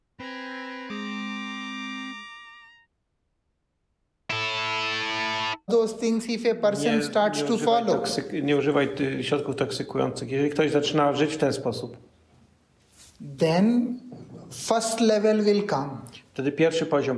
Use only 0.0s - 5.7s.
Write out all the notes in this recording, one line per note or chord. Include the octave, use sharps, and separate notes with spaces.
C4 B4 G#5 A#5
G#3 A#5 D6
E4 A4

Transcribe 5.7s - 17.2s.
those things. If a person starts nie to follow, toksyk- nie używaj środków toksykujących. Jeżeli ktoś zaczyna żyć w ten sposób, then first level will come. wtedy pierwszy poziom